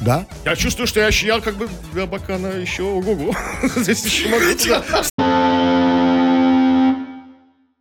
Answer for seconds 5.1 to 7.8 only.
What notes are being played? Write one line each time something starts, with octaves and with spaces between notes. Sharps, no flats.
C4 A4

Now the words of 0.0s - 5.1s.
Да? Я чувствую, что я, я как бы до Абакана еще ого-го. Здесь еще могу туда